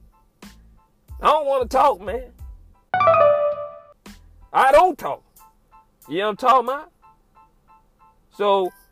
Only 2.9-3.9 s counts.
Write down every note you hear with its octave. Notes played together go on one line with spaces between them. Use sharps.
F#5
D6
E5
D#6
D5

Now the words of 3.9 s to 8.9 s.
I don't talk. You know what I'm talking about? So,